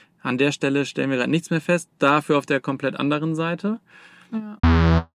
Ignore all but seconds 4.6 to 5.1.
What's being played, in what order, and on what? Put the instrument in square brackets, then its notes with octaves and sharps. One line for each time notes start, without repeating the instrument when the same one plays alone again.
[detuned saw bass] E2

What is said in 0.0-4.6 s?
an der Stelle stellen wir gerade nichts mehr fest. Dafür auf der komplett anderen Seite. Ja.